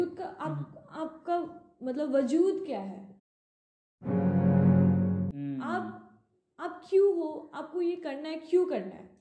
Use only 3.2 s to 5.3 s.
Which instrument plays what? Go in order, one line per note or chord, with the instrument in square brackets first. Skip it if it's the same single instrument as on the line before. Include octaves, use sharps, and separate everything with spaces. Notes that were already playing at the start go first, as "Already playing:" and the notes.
[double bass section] G2 C#3 F3 F#3 A#3